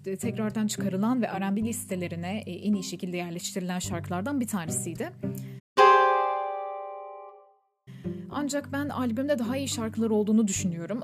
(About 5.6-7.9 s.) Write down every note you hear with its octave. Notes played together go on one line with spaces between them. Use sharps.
G4 G#4 C5 D5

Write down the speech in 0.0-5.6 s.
tekrardan çıkarılan ve R&B listelerine e, en iyi şekilde yerleştirilen şarkılardan bir tanesiydi.